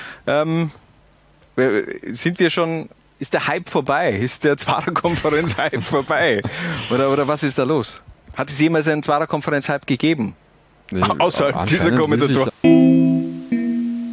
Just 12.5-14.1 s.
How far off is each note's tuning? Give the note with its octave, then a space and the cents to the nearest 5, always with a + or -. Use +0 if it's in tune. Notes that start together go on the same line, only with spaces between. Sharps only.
E3 +0 C4 +0 E4 +0
A#3 +30 E4 +0